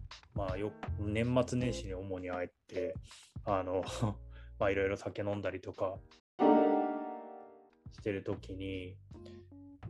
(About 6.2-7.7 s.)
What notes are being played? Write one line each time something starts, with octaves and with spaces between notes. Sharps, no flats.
A3 A#3 D4 D#4 G4 F#5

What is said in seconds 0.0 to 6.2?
まあよ年末年始に主に会えて、あの、まあいろいろ酒飲んだりとか